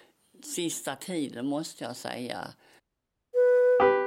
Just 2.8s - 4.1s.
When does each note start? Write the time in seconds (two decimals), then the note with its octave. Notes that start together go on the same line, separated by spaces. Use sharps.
3.35 B4
3.80 G4 B4